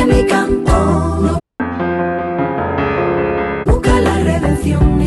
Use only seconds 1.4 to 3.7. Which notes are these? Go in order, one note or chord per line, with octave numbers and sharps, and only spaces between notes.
F2
F3
F3
F3
C#3
F1
C#2
F3
C#2
C#2